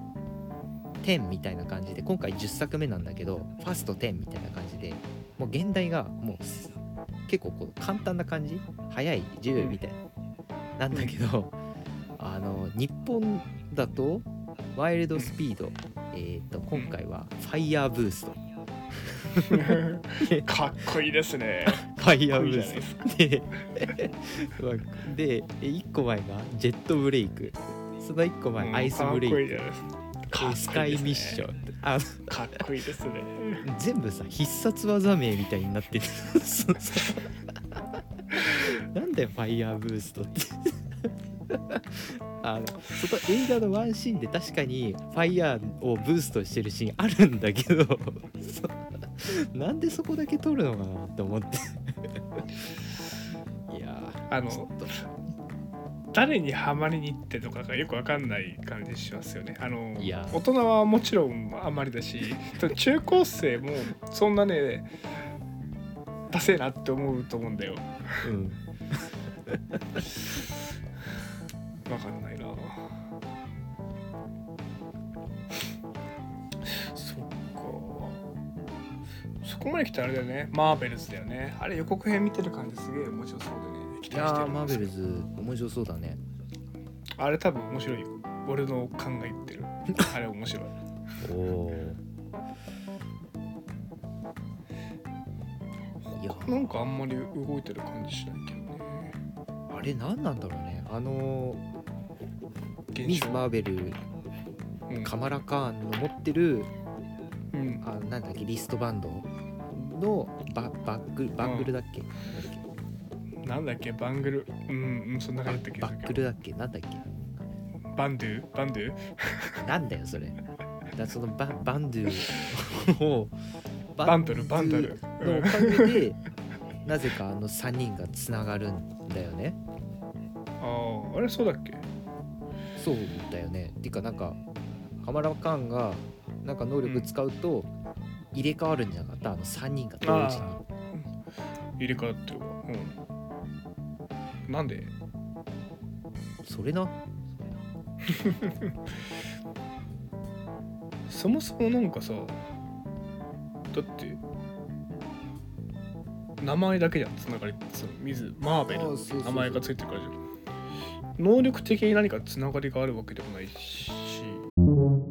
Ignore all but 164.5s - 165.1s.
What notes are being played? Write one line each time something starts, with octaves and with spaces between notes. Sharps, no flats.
F2
D3
C#3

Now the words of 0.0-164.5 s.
10みたいな感じで今回10作目なんだけどファスト10みたいな感じで もう現代がもうす 結構こう簡単な感じ早い10みたい な、なんだけどあの日本だとワイルドスピード、えっ、と今回はファイヤーブースト。かっこいいですねファイヤーブース。ト でで1個前が ジェットブレイク。その1個前、うんアイスブレイク。かっこいいスカイミッションあかっこいいですね。全部さ必殺技名みたいになってる。なんだよファイヤーブーストって。あのそこ映画のワンシーンで確かにファイヤーをブーストしてるシーンあるんだけど。なんでそこだけ撮るのかなって思ってあの誰にハマりに行ってとかがよくわかんない感じしますよね。あの大人はもちろんあんまりだし中高生もそんなねダセえなって思うと思うんだよ。うん。わかんないな。そっか。そこまで来たらあれだよね。マーベルズだよね。あれ予告編見てる感じすげえ面白そうでね期いや待してる。ーマーベルズ面白そうだね。あれ多分面白いよ。俺の考え言ってる。あれ面白い。おおいや。なんかあんまり動いてる感じしないけどね。あれ何なんだろうね。あの現ミス・マーベルうん。カマラ・カーンの持ってるうん。あなんだっけリストバンドのババックバングルだっけ、なんだっけ？バングル。うんうんそんなバ感じだった気がバするックルだっけ？なんだっけ？バンド？ゥバンド？ゥなんだよそれ。だそのババンドゥもうバンドルバンドルのおかげで なぜかあの3人がつながるんだよね。あああれそうだっけ？そうだよね。っていうかなんかカマラカーンがなんか能力使うと入れ替わるんじゃなかった？あの3人が同時に。あ入れ替わってるわ。うんなんで？それな。そもそもなんかさだって名前だけじゃんつながりその水マーベル名前がついてるからじゃん。能力的に何かつながりがあるわけでもないし。